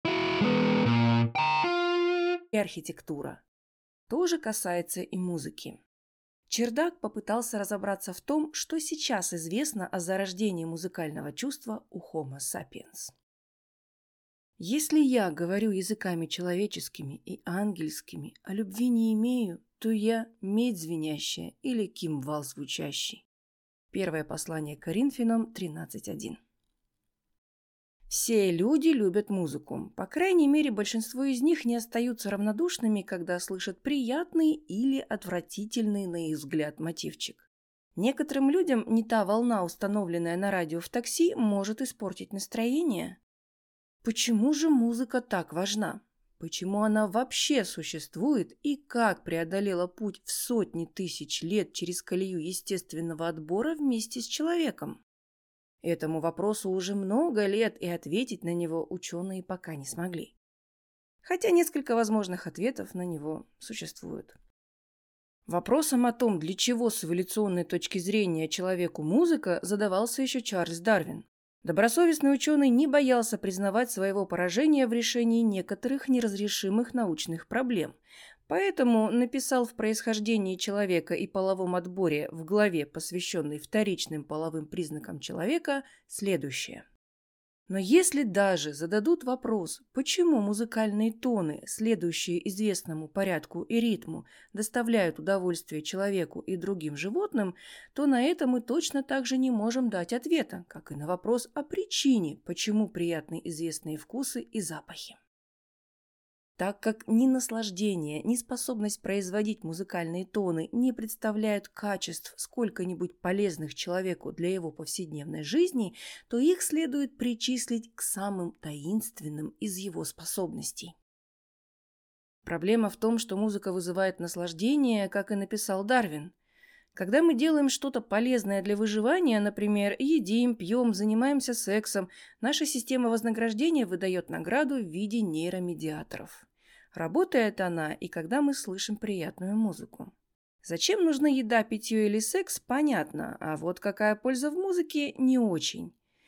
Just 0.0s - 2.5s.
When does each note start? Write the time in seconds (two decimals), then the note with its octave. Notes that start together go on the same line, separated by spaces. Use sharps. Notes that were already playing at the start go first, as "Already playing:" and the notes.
0.05 E4 F#4
0.41 G#3 B3
0.86 A#2
1.35 G5 A#5
1.64 F4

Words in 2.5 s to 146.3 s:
архитектура. То же касается и музыки. Чердак попытался разобраться в том, что сейчас известно о зарождении музыкального чувства у Homo sapiens. Если я говорю языками человеческими и ангельскими, а любви не имею, то я медь звенящая или кимвал звучащий. Первое послание Коринфянам 13.1 все люди любят музыку. По крайней мере, большинство из них не остаются равнодушными, когда слышат приятный или отвратительный, на их взгляд, мотивчик. Некоторым людям не та волна, установленная на радио в такси, может испортить настроение. Почему же музыка так важна? Почему она вообще существует и как преодолела путь в сотни тысяч лет через колею естественного отбора вместе с человеком? Этому вопросу уже много лет, и ответить на него ученые пока не смогли. Хотя несколько возможных ответов на него существует. Вопросом о том, для чего с эволюционной точки зрения человеку музыка, задавался еще Чарльз Дарвин. Добросовестный ученый не боялся признавать своего поражения в решении некоторых неразрешимых научных проблем, поэтому написал в «Происхождении человека и половом отборе» в главе, посвященной вторичным половым признакам человека, следующее– но если даже зададут вопрос, почему музыкальные тоны, следующие известному порядку и ритму, доставляют удовольствие человеку и другим животным, то на это мы точно так же не можем дать ответа, как и на вопрос о причине, почему приятны известные вкусы и запахи так как ни наслаждение, ни способность производить музыкальные тоны не представляют качеств сколько-нибудь полезных человеку для его повседневной жизни, то их следует причислить к самым таинственным из его способностей. Проблема в том, что музыка вызывает наслаждение, как и написал Дарвин. Когда мы делаем что-то полезное для выживания, например, едим, пьем, занимаемся сексом, наша система вознаграждения выдает награду в виде нейромедиаторов. Работает она и когда мы слышим приятную музыку. Зачем нужна еда, питье или секс, понятно, а вот какая польза в музыке– не очень.